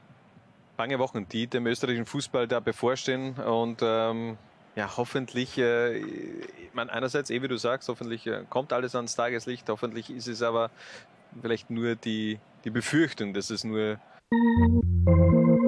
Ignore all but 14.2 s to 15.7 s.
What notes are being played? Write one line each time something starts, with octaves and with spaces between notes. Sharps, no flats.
A#3 A#5
F2
F2
E3 C5
A#3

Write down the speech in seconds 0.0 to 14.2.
bange Wochen, die dem österreichischen Fußball da bevorstehen und ähm, ja, hoffentlich, äh, meine, einerseits, eh wie du sagst, hoffentlich äh, kommt alles ans Tageslicht, hoffentlich ist es aber vielleicht nur die, die Befürchtung, dass es nur